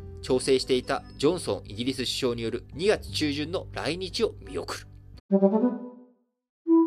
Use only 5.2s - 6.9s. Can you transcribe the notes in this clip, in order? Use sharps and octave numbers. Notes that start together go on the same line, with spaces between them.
G3
G3
A3
B3
E4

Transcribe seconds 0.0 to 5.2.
調整していたジョンソンイギリス首相による2月中旬の来日を見送る。